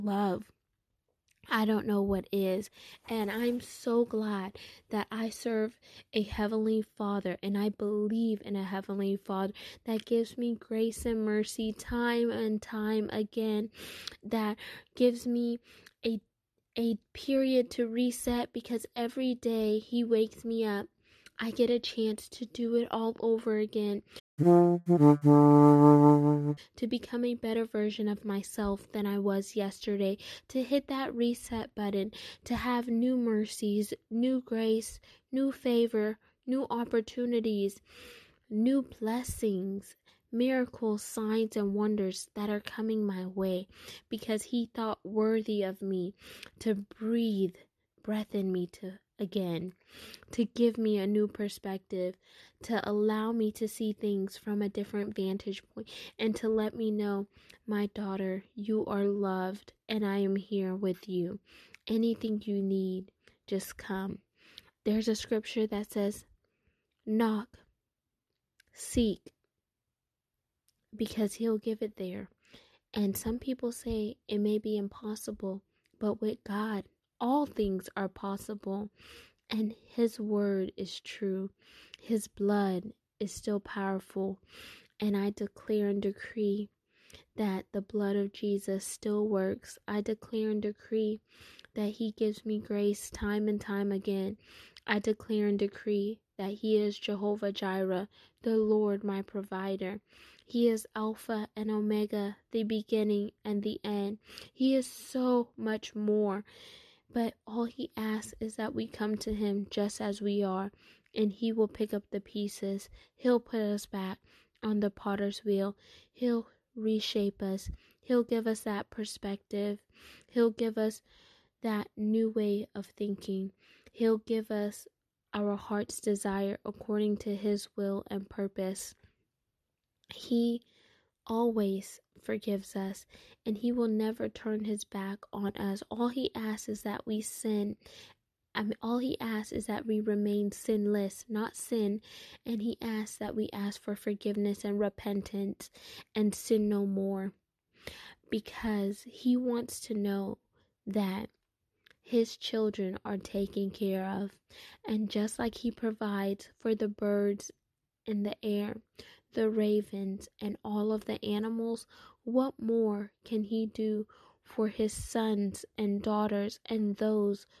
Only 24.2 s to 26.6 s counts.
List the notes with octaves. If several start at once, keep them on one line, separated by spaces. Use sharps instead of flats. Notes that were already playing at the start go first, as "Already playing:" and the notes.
D3
F3
F3
D3
D3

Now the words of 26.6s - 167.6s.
to become a better version of myself than I was yesterday, to hit that reset button, to have new mercies, new grace, new favor, new opportunities, new blessings, miracles, signs, and wonders that are coming my way because He thought worthy of me to breathe breath in me to again, to give me a new perspective, to allow me to see things from a different vantage point, and to let me know, my daughter, you are loved and I am here with you. Anything you need, just come. There's a scripture that says, knock, seek, because he'll give it there. And some people say it may be impossible, but with God, all things are possible, and His word is true. His blood is still powerful, and I declare and decree that the blood of Jesus still works. I declare and decree that He gives me grace time and time again. I declare and decree that He is Jehovah Jireh, the Lord my provider. He is Alpha and Omega, the beginning and the end. He is so much more. But all He asks is that we come to Him just as we are, and He will pick up the pieces. He'll put us back on the potter's wheel. He'll reshape us. He'll give us that perspective. He'll give us that new way of thinking. He'll give us our heart's desire according to His will and purpose. He always forgives us and He will never turn His back on us. All He asks is that we sin. I mean, all He asks is that we remain sinless, not sin. And He asks that we ask for forgiveness and repentance and sin no more. Because He wants to know that his children are taken care of. And just like he provides for the birds in the air, the ravens, and all of the animals, what more can he do for his sons and daughters and those